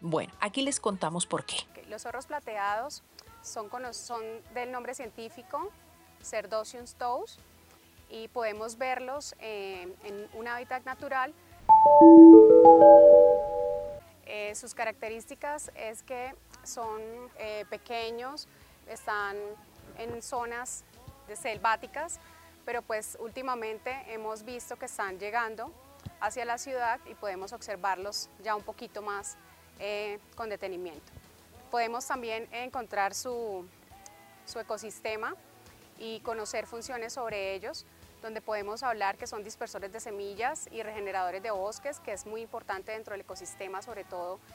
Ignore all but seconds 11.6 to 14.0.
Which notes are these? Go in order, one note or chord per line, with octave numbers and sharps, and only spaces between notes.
A5
D5
E4
E4
A4
B4
G#5
D5
D5
B4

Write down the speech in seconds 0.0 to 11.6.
Bueno, aquí les contamos por qué. Los zorros plateados son, son del nombre científico Cerdocium tows y podemos verlos en un hábitat natural